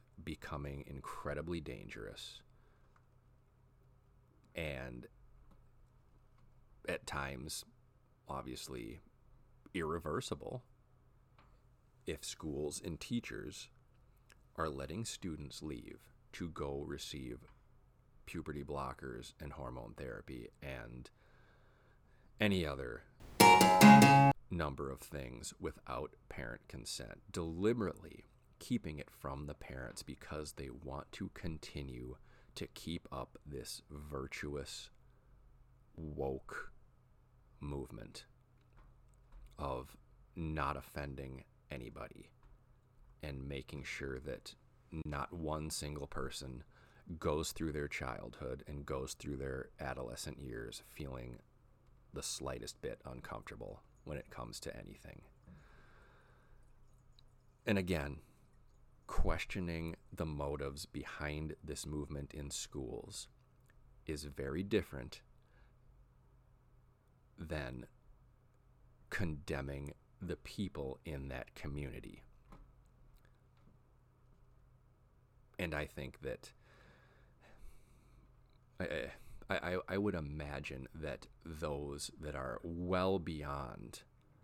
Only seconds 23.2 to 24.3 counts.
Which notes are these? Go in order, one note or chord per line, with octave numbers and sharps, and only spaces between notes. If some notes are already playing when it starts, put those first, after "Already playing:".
F#2 A#4
F#2
C#3 G#3
C#3